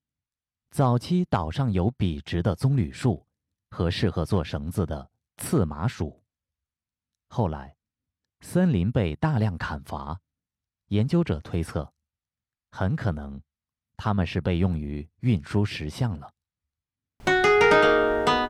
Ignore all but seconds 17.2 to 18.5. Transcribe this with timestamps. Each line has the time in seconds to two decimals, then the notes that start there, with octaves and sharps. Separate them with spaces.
17.27 F#4
17.44 G#4
17.61 A#4
17.71 D#4
17.82 A#3
18.27 B3